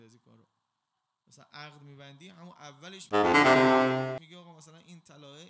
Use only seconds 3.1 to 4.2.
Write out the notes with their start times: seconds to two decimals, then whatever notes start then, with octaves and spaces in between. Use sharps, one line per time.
3.12 G#2
3.23 F2
3.34 D3
3.44 C3
3.55 C3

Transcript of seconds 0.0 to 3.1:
از این کارو مثلا عقد میبندی همون اولش